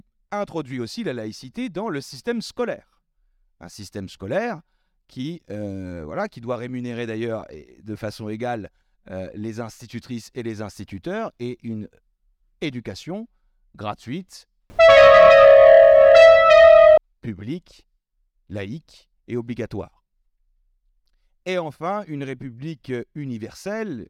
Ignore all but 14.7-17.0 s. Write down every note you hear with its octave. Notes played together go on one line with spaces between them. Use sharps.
E5
C#5
D#5
E5
D#5
E5
D#5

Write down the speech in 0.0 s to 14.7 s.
introduit aussi la laïcité dans le système scolaire. Un système scolaire qui, euh, voilà, qui doit rémunérer d'ailleurs de façon égale euh, les institutrices et les instituteurs et une éducation gratuite,